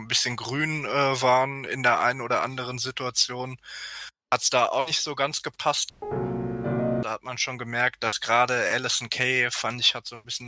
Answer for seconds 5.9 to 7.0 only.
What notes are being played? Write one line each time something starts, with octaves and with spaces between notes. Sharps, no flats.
G#4
C2 A#2 F#3 A4
C2 A#2 F#3 D5
D#5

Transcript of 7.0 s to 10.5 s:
Da hat man schon gemerkt, dass gerade Alison Kay, fand ich, hat so ein bisschen